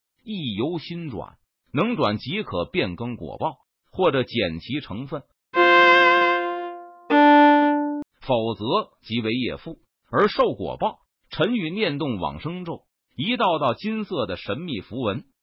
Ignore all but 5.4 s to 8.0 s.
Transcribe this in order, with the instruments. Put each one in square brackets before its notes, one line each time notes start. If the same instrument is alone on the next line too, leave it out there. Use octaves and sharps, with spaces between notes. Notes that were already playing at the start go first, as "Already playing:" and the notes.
[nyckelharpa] F4 [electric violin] C5
[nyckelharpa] D4